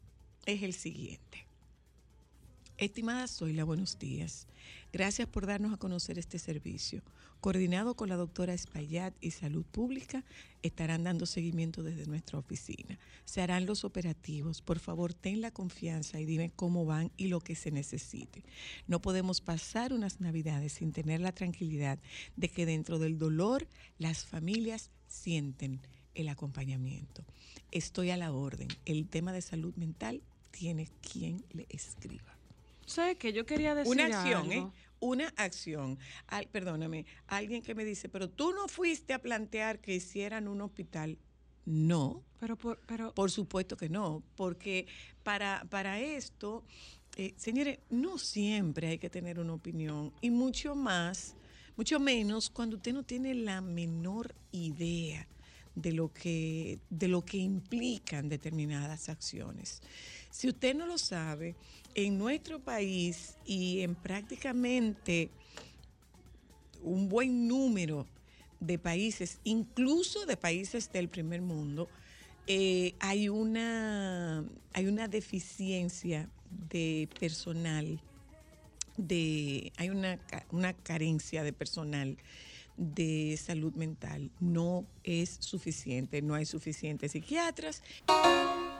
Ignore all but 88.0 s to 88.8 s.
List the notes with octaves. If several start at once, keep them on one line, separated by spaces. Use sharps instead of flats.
D#4 F#4
C#4 F4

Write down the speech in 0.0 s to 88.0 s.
es el siguiente. Estimada Zoila, buenos días. Gracias por darnos a conocer este servicio. Coordinado con la doctora Espaillat y Salud Pública, estarán dando seguimiento desde nuestra oficina. Se harán los operativos. Por favor, ten la confianza y dime cómo van y lo que se necesite. No podemos pasar unas navidades sin tener la tranquilidad de que dentro del dolor las familias sienten el acompañamiento. Estoy a la orden. El tema de salud mental tiene quien le escriba. ¿Sabes qué? Yo quería decir Una acción, algo. ¿eh? Una acción. Al- perdóname, alguien que me dice, pero tú no fuiste a plantear que hicieran un hospital. No, Pero, por, pero por supuesto que no, porque para, para esto, eh, señores, no siempre hay que tener una opinión y mucho más, mucho menos cuando usted no tiene la menor idea de lo que, de lo que implican determinadas acciones. Si usted no lo sabe, en nuestro país y en prácticamente un buen número de países, incluso de países del primer mundo, eh, hay, una, hay una deficiencia de personal, de, hay una, una carencia de personal de salud mental. No es suficiente, no hay suficientes psiquiatras